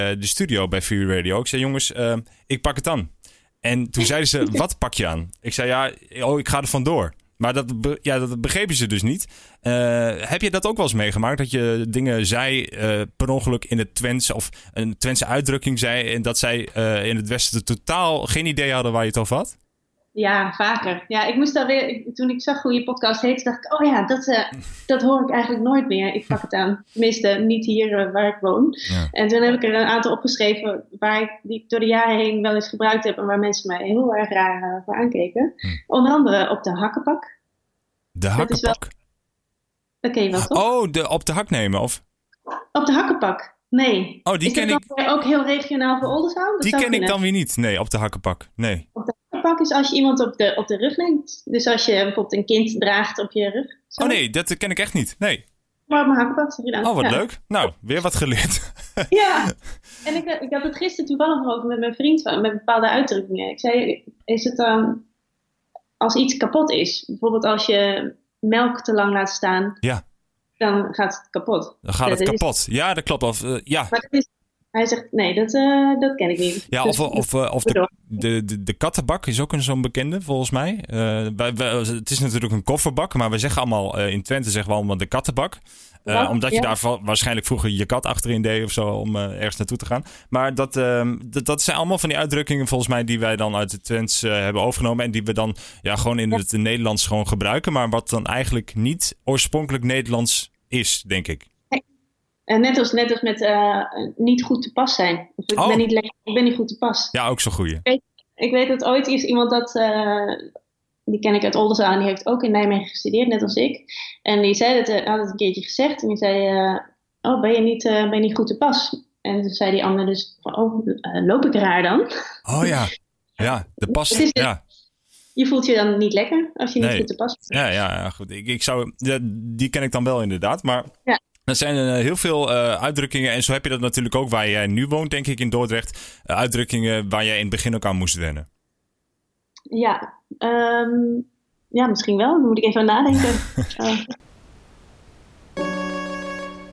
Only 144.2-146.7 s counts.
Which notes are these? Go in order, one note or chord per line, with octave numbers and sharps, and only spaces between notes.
F#3 D4 C#5